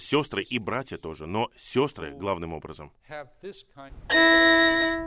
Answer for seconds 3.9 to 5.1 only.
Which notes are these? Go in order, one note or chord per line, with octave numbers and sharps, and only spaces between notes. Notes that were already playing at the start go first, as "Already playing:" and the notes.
E4 A#6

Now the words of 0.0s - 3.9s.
сестры и братья тоже, но сестры, главным образом,